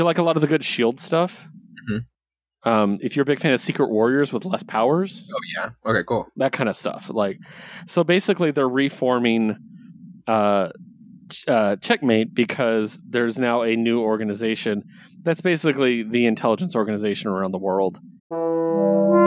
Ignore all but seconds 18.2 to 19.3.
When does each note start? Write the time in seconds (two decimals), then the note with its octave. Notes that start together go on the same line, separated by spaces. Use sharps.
18.32 E3
18.69 G3
19.07 F4